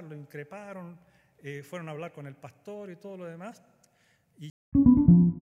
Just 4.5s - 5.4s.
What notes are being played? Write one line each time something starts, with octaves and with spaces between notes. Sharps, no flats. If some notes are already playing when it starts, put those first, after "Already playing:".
C#4
B3
D4
F3